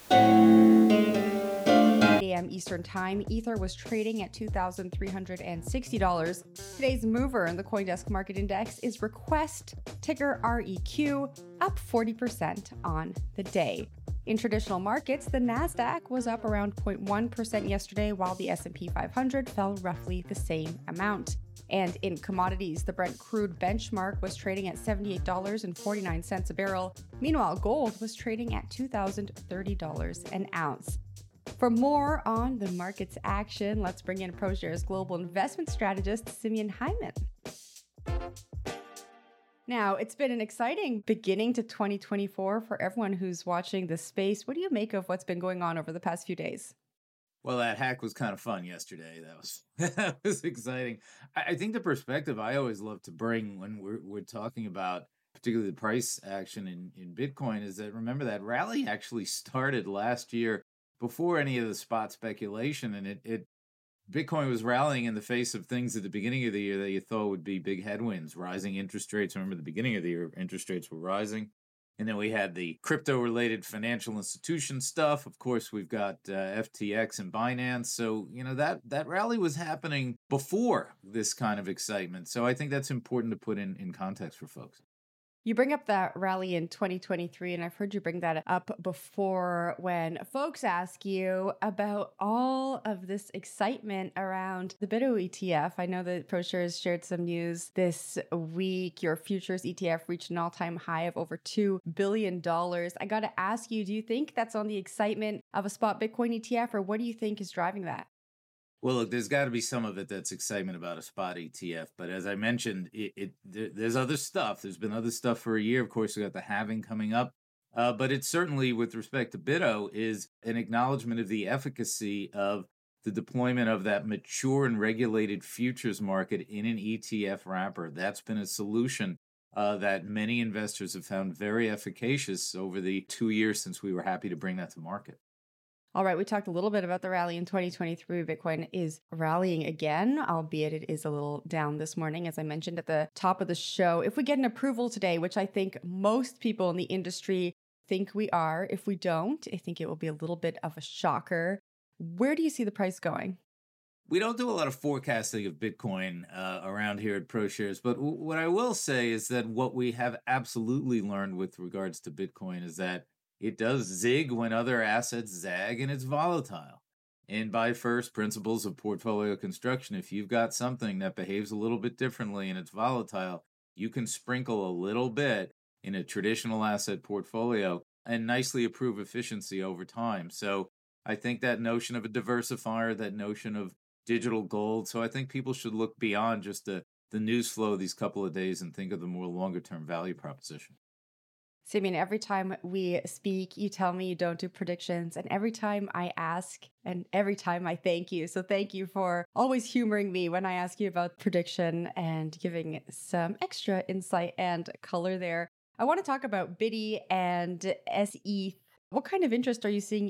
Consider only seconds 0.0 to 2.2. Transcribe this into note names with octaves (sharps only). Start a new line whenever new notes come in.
D2 A2 F#3 C4 C#5 F#5
G#3
G3
A3 D4 F4 C5 F5
G#2 C3 G#3 D#4 G#4 F5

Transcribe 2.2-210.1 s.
a.m. Eastern Time, Ether was trading at $2,360. Today's mover in the Coindesk Market Index is Request, ticker REQ, up 40% on the day. In traditional markets, the Nasdaq was up around 0.1% yesterday, while the S&P 500 fell roughly the same amount. And in commodities, the Brent crude benchmark was trading at $78.49 a barrel. Meanwhile, gold was trading at $2,030 an ounce. For more on the market's action, let's bring in ProShares global investment strategist Simeon Hyman. Now, it's been an exciting beginning to 2024 for everyone who's watching this space. What do you make of what's been going on over the past few days? Well, that hack was kind of fun yesterday. That was that was exciting. I, I, think the perspective I always love to bring when we're we're talking about particularly the price action in, in Bitcoin is that remember that rally actually started last year before any of the spot speculation and it, it Bitcoin was rallying in the face of things at the beginning of the year that you thought would be big headwinds, rising interest rates. Remember the beginning of the year interest rates were rising. And then we had the crypto related financial institution stuff. Of course, we've got uh, FTX and Binance. So, you know, that, that rally was happening before this kind of excitement. So I think that's important to put in, in context for folks. You bring up that rally in 2023, and I've heard you bring that up before when folks ask you about all of this excitement around the BITO ETF. I know that ProShares shared some news this week. Your futures ETF reached an all time high of over $2 billion. I got to ask you, do you think that's on the excitement of a spot Bitcoin ETF, or what do you think is driving that? Well, look, there's got to be some of it that's excitement about a spot ETF, but as I mentioned, it, it there, there's other stuff. There's been other stuff for a year. Of course, we got the halving coming up, uh, but it certainly, with respect to BITO, is an acknowledgement of the efficacy of the deployment of that mature and regulated futures market in an ETF wrapper. That's been a solution uh, that many investors have found very efficacious over the two years since we were happy to bring that to market. All right, we talked a little bit about the rally in 2023. Bitcoin is rallying again, albeit it is a little down this morning, as I mentioned at the top of the show. If we get an approval today, which I think most people in the industry think we are, if we don't, I think it will be a little bit of a shocker. Where do you see the price going? We don't do a lot of forecasting of Bitcoin uh, around here at ProShares, but w- what I will say is that what we have absolutely learned with regards to Bitcoin is that it does zig when other assets zag and it's volatile. And by first principles of portfolio construction, if you've got something that behaves a little bit differently and it's volatile, you can sprinkle a little bit in a traditional asset portfolio and nicely improve efficiency over time. So I think that notion of a diversifier, that notion of digital gold. So I think people should look beyond just the, the news flow these couple of days and think of the more longer term value proposition. So, I mean, every time we speak, you tell me you don't do predictions. And every time I ask, and every time I thank you. So, thank you for always humoring me when I ask you about prediction and giving some extra insight and color there. I want to talk about BITI and SE. What kind of interest are you seeing